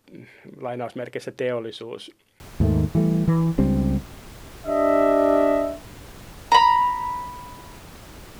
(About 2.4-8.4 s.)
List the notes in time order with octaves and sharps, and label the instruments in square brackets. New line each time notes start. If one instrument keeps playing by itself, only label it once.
[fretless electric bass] D#2 G#2 D#3 A3
E3 G3 A3
E3
C#2 G3 C4 D4
[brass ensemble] D4 G4 D#5 E5
[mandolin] A#5 B5